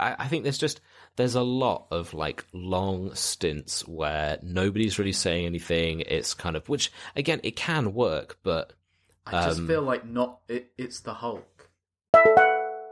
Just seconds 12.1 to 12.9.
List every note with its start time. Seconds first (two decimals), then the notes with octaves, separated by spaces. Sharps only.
12.14 E5
12.25 A4
12.37 F#5